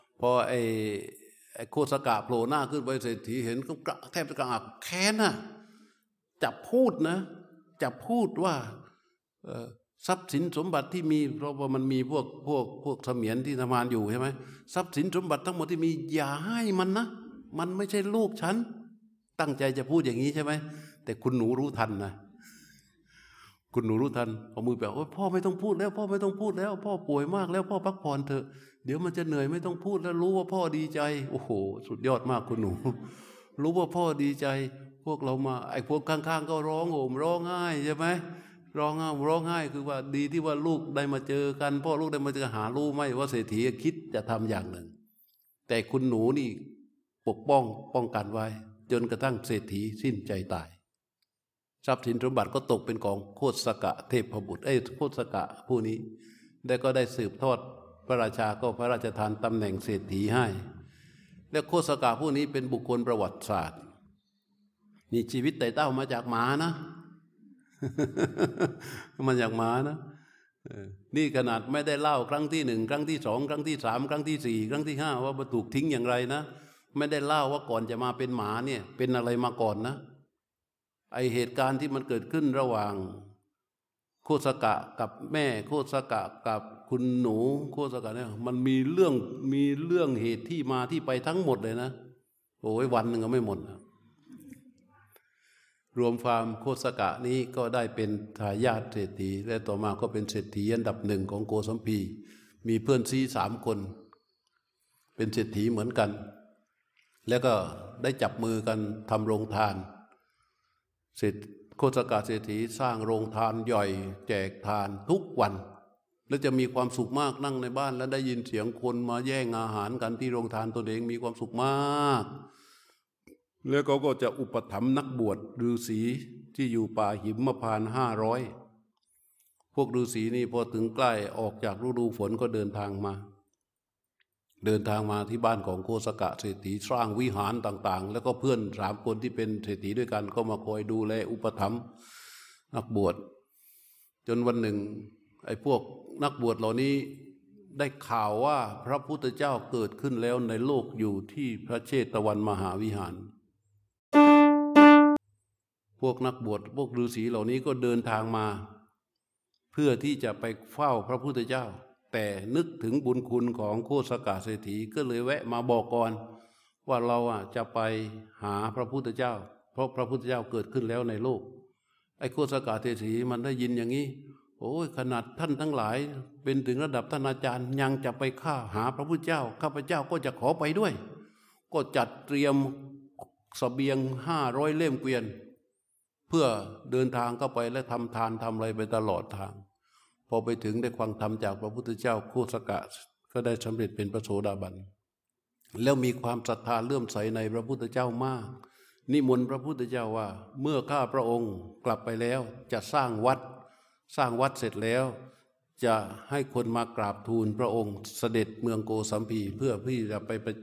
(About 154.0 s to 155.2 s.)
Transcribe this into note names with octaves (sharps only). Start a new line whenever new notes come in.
D4
D4